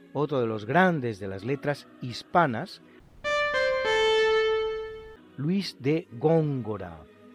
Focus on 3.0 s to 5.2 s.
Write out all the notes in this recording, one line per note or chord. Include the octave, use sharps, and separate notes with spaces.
D5
C5
A4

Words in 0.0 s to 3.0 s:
otro de los grandes de las letras hispanas,